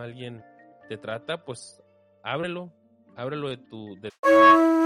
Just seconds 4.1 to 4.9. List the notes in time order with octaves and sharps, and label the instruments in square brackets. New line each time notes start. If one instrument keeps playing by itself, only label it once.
[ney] E4 [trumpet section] C#5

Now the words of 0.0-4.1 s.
alguien te trata, pues ábrelo, ábrelo de tu, de